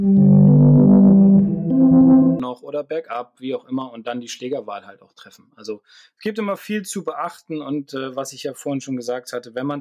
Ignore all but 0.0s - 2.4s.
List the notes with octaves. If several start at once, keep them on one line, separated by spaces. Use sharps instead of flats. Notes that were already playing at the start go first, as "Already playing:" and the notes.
Already playing: G3
D3
B3
G3
E3
E3
C4
E3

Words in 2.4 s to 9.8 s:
noch oder bergab, wie auch immer und dann die Schlägerwahl halt auch treffen. Also es gibt immer viel zu beachten und äh, was ich ja vorhin schon gesagt hatte, wenn man